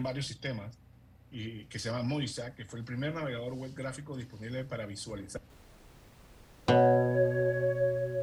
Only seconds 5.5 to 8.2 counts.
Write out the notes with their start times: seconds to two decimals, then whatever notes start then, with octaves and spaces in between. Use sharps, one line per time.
6.68 B2 C#5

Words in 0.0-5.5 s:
varios sistemas y que se llama Moisa, que fue el primer navegador web gráfico disponible para visualizar